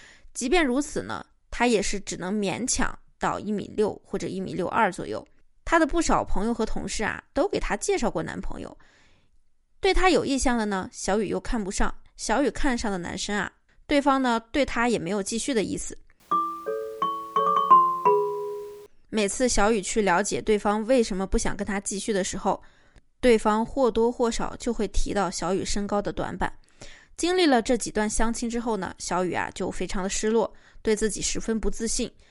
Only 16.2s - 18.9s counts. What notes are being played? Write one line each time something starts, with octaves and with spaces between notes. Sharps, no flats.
E4 D6
A4 C#5
E4 C#6
A4 C#5 C#6
D6
C#6
F4 C6
G#4 B4 B5